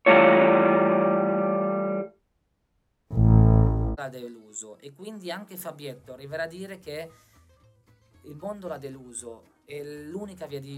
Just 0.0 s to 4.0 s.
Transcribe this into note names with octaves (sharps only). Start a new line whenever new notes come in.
E3 G3 A3 F4 C#5
A1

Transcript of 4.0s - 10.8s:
l'ha deluso. E quindi anche Fabietto arriverà a dire che il mondo l'ha deluso e l'unica via di